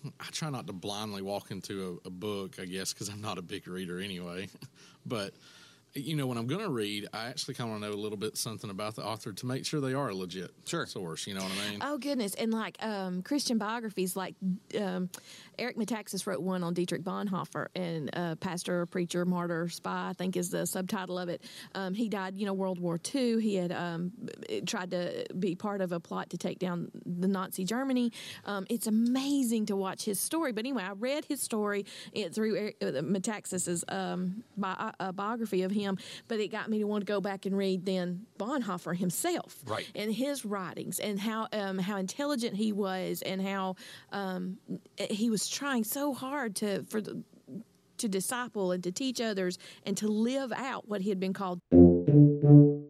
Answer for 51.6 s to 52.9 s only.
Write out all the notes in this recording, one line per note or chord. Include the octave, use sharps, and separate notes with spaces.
F2
D3
D3